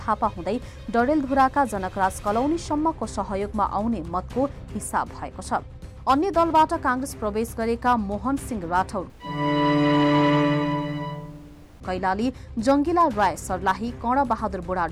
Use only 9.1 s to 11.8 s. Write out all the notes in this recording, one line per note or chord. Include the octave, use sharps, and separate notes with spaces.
D3 E3 B5